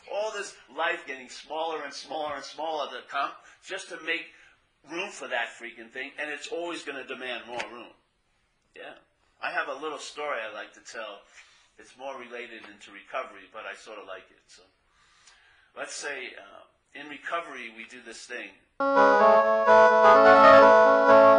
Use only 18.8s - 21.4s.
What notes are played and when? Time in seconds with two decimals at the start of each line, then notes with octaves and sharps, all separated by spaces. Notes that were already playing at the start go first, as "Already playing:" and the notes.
Already playing: C#4
18.96 G#3 B4
19.19 A3 C#5
19.43 A3
19.66 A3 B4
19.90 A3
20.04 G#4
20.14 C#4 A4
20.25 F#5
20.34 A3 E5
20.43 D#5
20.52 C#5
20.61 A3 B4
20.85 C#4
21.08 A3 C#5